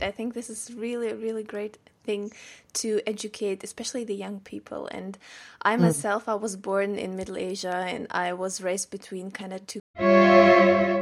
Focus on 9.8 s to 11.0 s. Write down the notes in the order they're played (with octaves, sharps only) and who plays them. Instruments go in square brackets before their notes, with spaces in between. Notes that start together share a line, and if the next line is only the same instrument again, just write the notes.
[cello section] G3 F4 C#5 E5